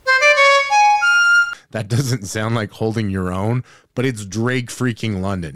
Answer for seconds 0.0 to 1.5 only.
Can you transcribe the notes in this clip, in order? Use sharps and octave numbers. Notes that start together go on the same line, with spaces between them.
C5
D5
C#5
G#5
F6